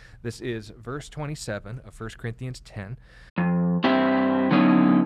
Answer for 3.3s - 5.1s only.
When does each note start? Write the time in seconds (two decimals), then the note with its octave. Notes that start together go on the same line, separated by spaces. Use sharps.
3.38 F2
3.84 G2 C4 E4 G4
4.51 D3 F#3 B3 C#4 D#4 E4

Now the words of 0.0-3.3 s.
This is verse 27 of 1 Corinthians 10.